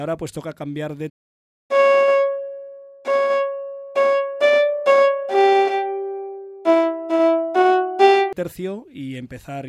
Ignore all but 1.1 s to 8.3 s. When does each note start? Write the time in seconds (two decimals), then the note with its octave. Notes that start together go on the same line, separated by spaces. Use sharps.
1.72 C#5
3.07 C#5
3.96 C#5
4.41 D5
4.87 C#5
5.31 G4
6.66 E4
7.10 E4
7.55 F#4
8.00 G4